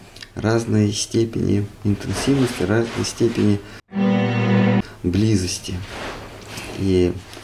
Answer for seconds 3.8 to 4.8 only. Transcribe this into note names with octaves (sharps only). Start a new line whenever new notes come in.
A#2 G3 B3